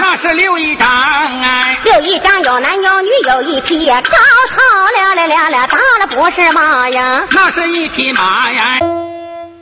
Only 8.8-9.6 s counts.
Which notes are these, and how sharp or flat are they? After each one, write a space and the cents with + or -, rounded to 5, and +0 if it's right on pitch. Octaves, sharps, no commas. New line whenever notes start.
E4 +45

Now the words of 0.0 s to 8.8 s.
那是六一张哎，六一张有男有女有一匹，高头亮亮亮亮，打了不是马呀，那是一匹马呀，